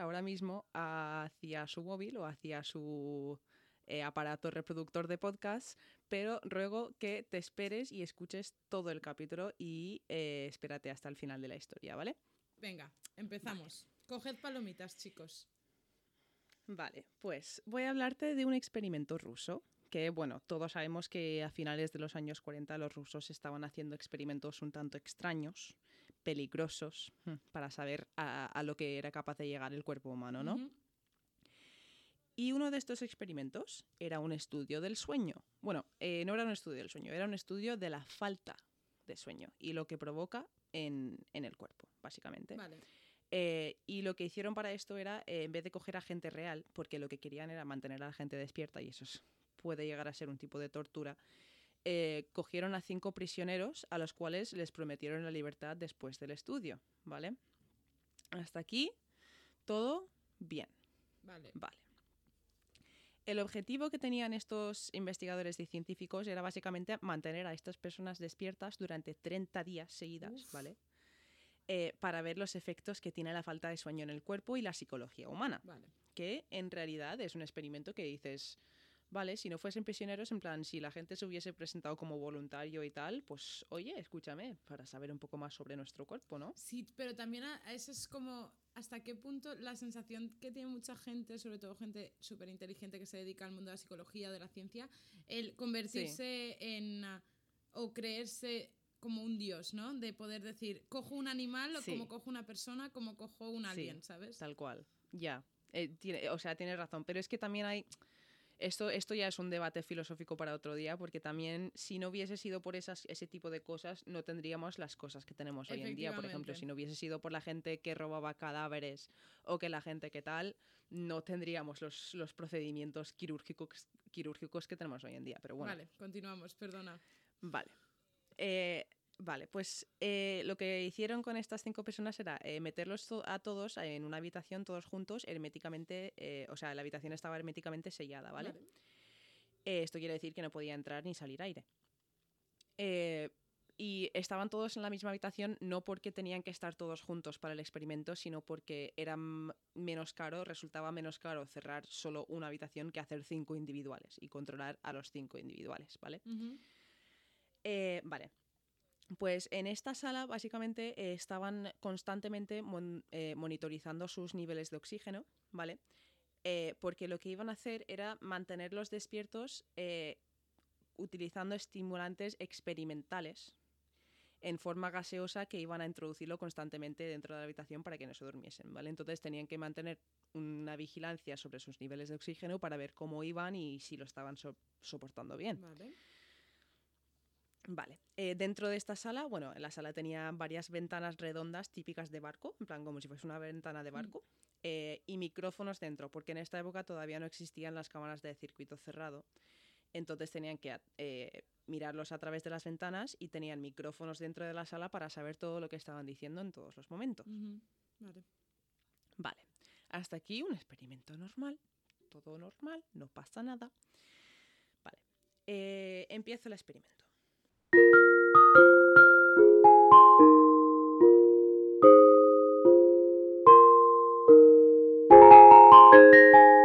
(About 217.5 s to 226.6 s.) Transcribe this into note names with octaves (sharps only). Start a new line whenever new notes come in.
F4 A#4 A#6
F6
D#6
F4 C5 F6
F6
F4 G#4 C5
G#5
C6
D#4 A#4
F4 A#4
D#4 G#4 C5 D#6
F4 G#4 C5
F4 A#4 C6
D#4 A#4
F4 G#4 C5 G#5
A#5
G#5
A#5
C6
D#4 G#4 C5 G#6
A#6
G#5